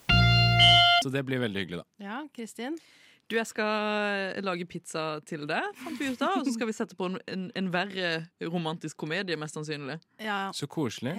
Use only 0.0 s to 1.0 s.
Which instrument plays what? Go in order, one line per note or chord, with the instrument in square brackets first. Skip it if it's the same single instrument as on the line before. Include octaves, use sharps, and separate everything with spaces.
[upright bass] A#1 [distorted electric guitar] F5
[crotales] C7 F#7 G7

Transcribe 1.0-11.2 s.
Så det blir veldig hyggelig, da. Ja, Kristin? Du, jeg skal lage pizza til deg, fant vi ut av. Og så skal vi sette på en, en, en verre romantisk komedie, mest sannsynlig. Ja, Så koselig.